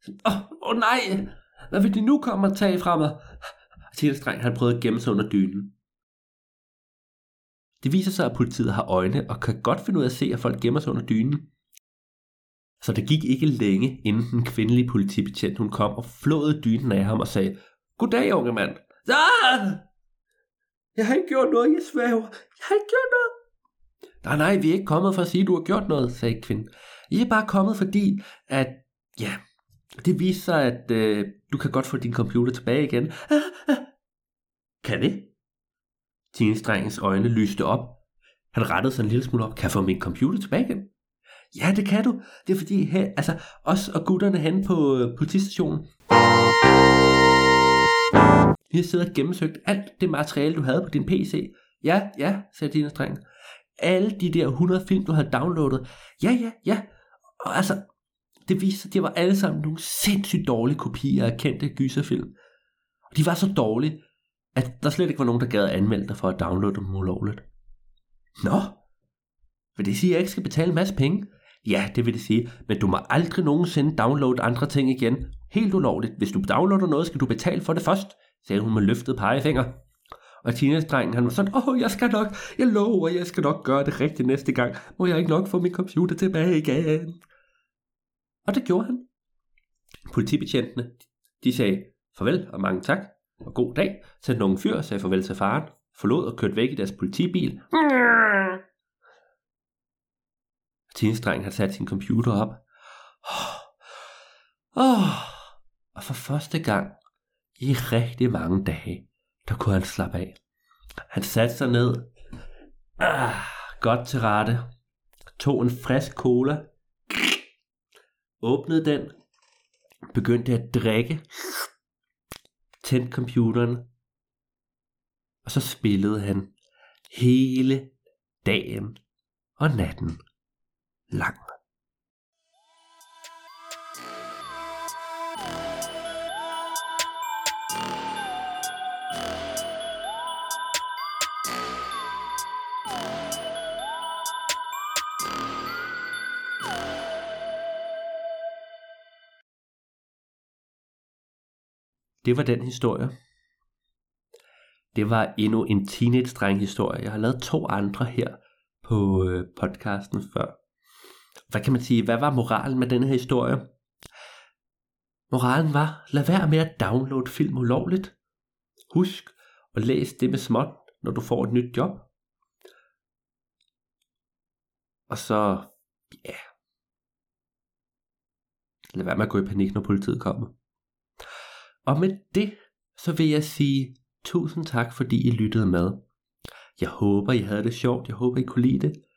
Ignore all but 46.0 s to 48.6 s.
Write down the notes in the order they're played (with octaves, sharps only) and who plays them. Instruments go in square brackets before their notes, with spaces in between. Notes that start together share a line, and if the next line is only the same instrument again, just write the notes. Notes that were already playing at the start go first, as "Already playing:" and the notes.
[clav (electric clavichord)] G2 A#2 [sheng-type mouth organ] A#4 A#5 C6
[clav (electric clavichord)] C2 G4
[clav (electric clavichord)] A1 E2 G3 [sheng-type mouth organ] D4